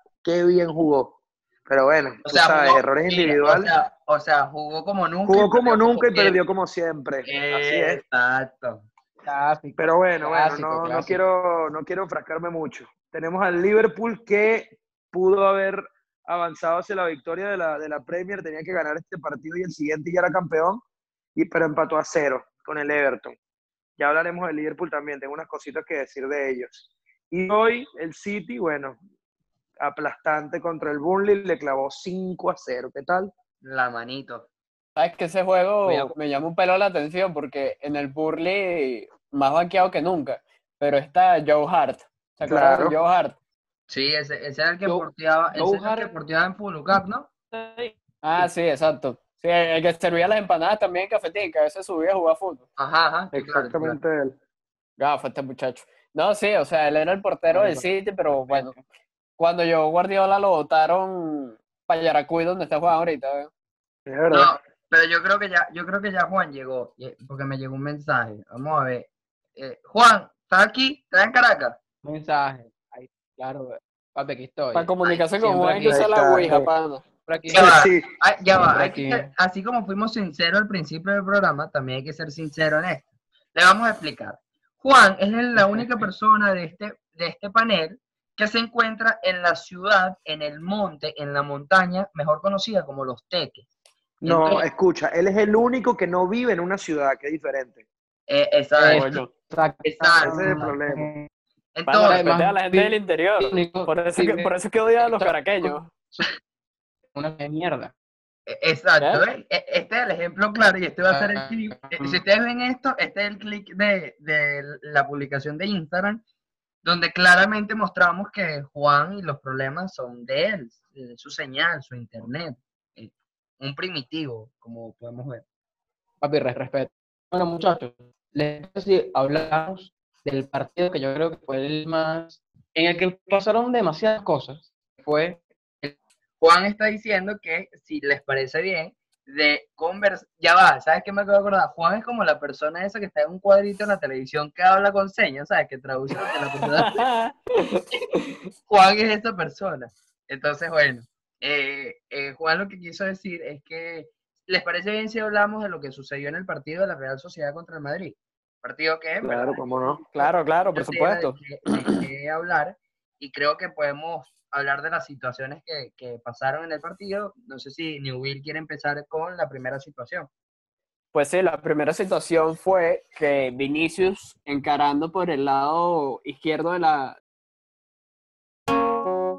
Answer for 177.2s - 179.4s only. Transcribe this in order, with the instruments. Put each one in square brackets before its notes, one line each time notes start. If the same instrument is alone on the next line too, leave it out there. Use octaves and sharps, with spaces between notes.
[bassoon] A#3 [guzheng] C#4
[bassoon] F#3